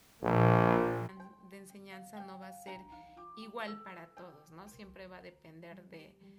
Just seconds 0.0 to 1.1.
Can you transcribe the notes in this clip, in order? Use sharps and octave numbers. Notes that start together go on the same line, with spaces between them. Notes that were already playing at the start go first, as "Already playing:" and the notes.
A#1 A#2 F3 A#3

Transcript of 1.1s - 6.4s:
de enseñanza no va a ser igual para todos, ¿no? Siempre va a depender de,